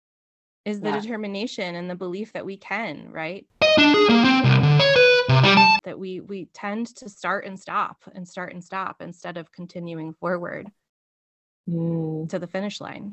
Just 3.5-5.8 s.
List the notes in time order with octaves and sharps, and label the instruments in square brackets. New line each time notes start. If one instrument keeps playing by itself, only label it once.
[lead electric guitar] D#5
D4
G#4
A#3
C4
C2
D3
C#5
B4
C3
G3
A5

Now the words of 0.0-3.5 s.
Is the yeah. determination and the belief that we can, right?